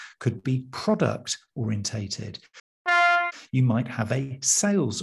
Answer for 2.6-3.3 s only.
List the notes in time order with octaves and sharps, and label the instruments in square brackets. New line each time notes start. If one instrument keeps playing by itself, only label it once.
[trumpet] F4